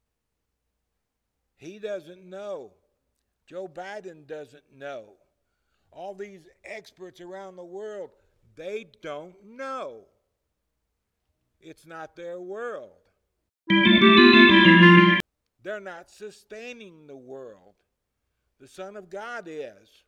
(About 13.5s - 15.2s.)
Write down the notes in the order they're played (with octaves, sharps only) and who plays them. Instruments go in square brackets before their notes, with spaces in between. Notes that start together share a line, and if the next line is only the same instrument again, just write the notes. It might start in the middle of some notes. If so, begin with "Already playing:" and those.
[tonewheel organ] G3 [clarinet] E4
[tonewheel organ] A3 [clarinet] F4
[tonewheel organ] A3 [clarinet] G4
[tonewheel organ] B3 [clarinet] F4
[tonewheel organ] A3 [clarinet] F4
[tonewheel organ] G3 [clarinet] E4
[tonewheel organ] F3 [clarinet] E4
[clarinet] F4
[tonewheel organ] G3 [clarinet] F4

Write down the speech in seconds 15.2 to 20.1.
They're not sustaining the world. The Son of God is.